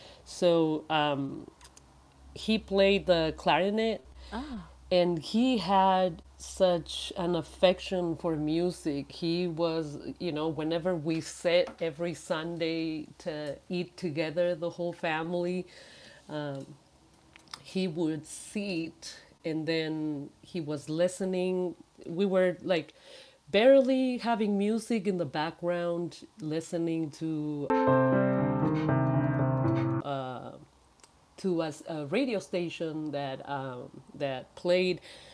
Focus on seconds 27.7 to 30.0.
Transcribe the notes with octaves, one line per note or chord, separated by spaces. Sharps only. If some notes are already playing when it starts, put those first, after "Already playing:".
Already playing: C4 A4
C3 C5
G3
D2
D#3
C3
D2
C3
A2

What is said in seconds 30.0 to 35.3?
Uh, to a, a radio station that um, that played